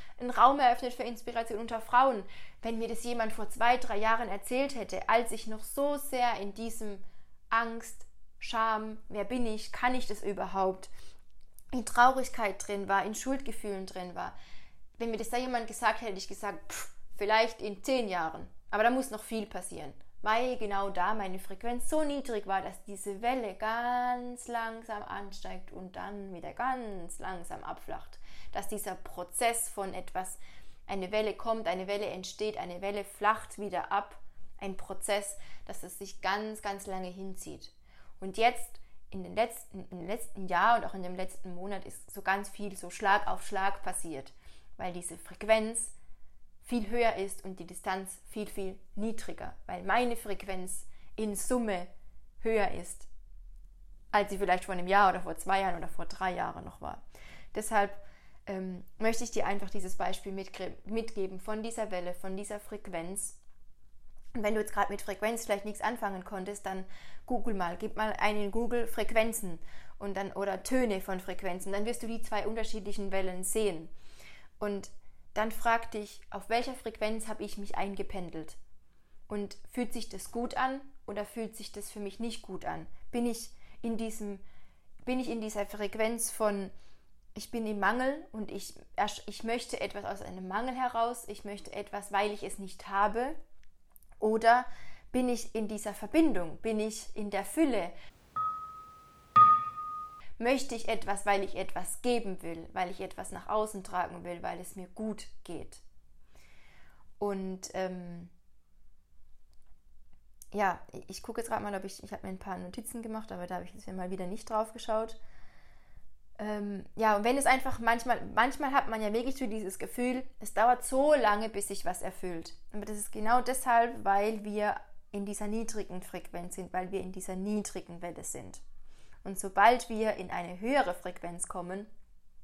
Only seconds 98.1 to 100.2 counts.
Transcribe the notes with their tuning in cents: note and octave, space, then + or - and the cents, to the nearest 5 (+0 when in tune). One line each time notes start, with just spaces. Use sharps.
D#6 +35
D#6 -10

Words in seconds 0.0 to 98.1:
einen Raum eröffnet für Inspiration unter Frauen. Wenn mir das jemand vor zwei, drei Jahren erzählt hätte, als ich noch so sehr in diesem Angst, Scham, wer bin ich, kann ich das überhaupt, in Traurigkeit drin war, in Schuldgefühlen drin war, wenn mir das da jemand gesagt hätte, hätte ich gesagt, pff, Vielleicht in zehn Jahren. Aber da muss noch viel passieren. Weil genau da meine Frequenz so niedrig war, dass diese Welle ganz langsam ansteigt und dann wieder ganz langsam abflacht. Dass dieser Prozess von etwas, eine Welle kommt, eine Welle entsteht, eine Welle flacht wieder ab. Ein Prozess, dass es sich ganz, ganz lange hinzieht. Und jetzt in den letzten, im letzten Jahr und auch in dem letzten Monat ist so ganz viel so Schlag auf Schlag passiert, weil diese Frequenz viel höher ist und die Distanz viel, viel niedriger, weil meine Frequenz in Summe höher ist, als sie vielleicht vor einem Jahr oder vor zwei Jahren oder vor drei Jahren noch war. Deshalb ähm, möchte ich dir einfach dieses Beispiel mitgeben von dieser Welle, von dieser Frequenz. Und wenn du jetzt gerade mit Frequenz vielleicht nichts anfangen konntest, dann google mal, gib mal ein in Google Frequenzen und dann oder Töne von Frequenzen, dann wirst du die zwei unterschiedlichen Wellen sehen. Und dann frag dich, auf welcher Frequenz habe ich mich eingependelt? Und fühlt sich das gut an oder fühlt sich das für mich nicht gut an? Bin ich in diesem bin ich in dieser Frequenz von ich bin im Mangel und ich, ich möchte etwas aus einem Mangel heraus, ich möchte etwas, weil ich es nicht habe? Oder bin ich in dieser Verbindung, bin ich in der Fülle,